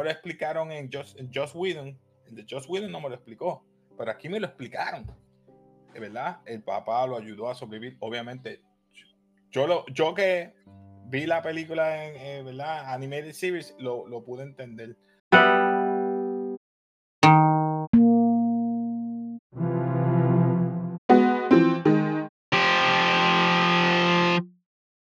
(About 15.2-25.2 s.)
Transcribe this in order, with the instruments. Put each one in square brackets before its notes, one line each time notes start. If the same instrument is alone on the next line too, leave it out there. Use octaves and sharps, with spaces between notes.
[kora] G3 B3 E5 F#5
[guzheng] D#3
[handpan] A#3
[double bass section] C3 E3 F3
[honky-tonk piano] G#3 B3 F#4
E3 F3 C4
D#3 G#3
[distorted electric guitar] F3 G4